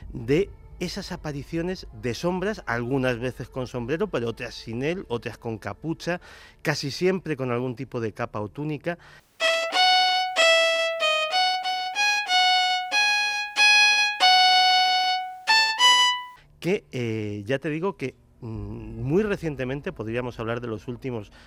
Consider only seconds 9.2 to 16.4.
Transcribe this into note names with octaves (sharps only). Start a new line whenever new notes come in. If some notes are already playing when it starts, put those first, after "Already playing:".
E5
F#5
E5
D#5
F#5
F#5
G#5
F#5
G#5
G#5
F#5
A5
B5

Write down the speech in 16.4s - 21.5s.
que eh, ya te digo que muy recientemente, podríamos hablar de los últimos